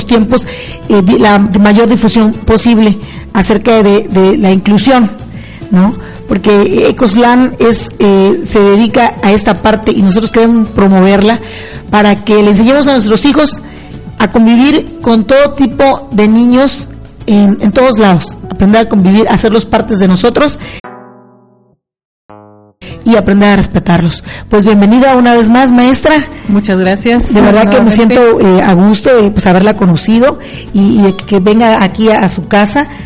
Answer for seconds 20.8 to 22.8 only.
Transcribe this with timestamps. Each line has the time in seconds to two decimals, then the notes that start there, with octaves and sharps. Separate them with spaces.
20.84 B2 G3 G#3 B3 F#4
22.30 G#2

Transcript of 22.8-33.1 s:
y aprender a respetarlos. Pues bienvenida una vez más, maestra. Muchas gracias. De verdad que me siento eh, a gusto de pues, haberla conocido y, que venga aquí a, su casa